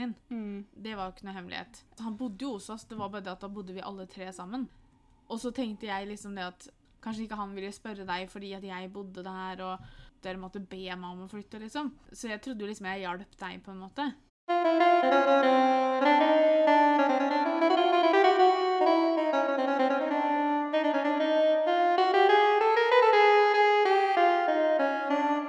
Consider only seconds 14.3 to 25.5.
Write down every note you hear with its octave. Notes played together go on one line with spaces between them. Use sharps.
F4
E4
F4
C4
C#4
C#4
C4
C#4
D4
D#4
D4
C#4
C4
C#4
D4
E4
E4
F#4
F4
F4
E4
G4
F#4
F#4
D#4
E4
D#4
C#4
C#4
C4
C#4
C4
C#4
D#4
D4
D#4
D4
C#4
D4
D#4
F4
F#4
G4
G#4
A4
A#4
B4
A4
G#4
G#4
G4
F4
D#4
C#4
D4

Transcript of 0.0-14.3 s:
din. Mm. Det var jo ikke noe hemmelighet. Han bodde jo hos oss, det var bare det at da bodde vi alle tre sammen. Og så tenkte jeg liksom det at kanskje ikke han ville spørre deg fordi at jeg bodde der, og dere måtte be meg om å flytte, liksom. Så jeg trodde jo liksom jeg hjalp deg, på en måte.